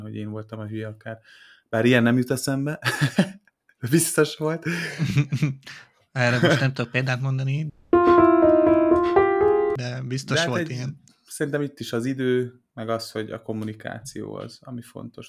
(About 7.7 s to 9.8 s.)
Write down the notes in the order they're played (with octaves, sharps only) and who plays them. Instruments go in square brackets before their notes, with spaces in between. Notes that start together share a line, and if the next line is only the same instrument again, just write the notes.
[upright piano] F4
F4
E4
D#4
E4
F4
G4
G#4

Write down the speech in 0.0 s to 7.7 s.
hogy én voltam a hülye akár. Bár ilyen nem jut eszembe. Biztos volt. Erre most nem tudok példát mondani,